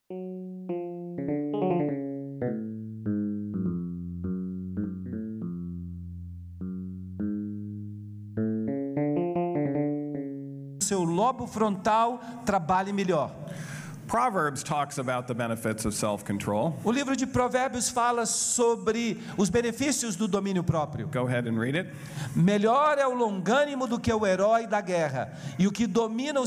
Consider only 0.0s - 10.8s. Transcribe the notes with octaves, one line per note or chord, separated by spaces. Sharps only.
F#3
F3
C#3
D3
G#3
F#3
F3
D3
C#3
B2
A2
G#2
F#2
F2
F#2
G#2
F#2
B2
A2
F2
F#2
G#2
A2
C#3
D3
F3
F3
D3
C#3
D3
C#3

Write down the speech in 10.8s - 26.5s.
seu lobo frontal trabalhe melhor. Proverbs talks about the benefits of self control. O livro de Provérbios fala sobre os benefícios do domínio próprio. Go ahead and read it. Melhor é o longânimo do que o herói da guerra, e o que domina o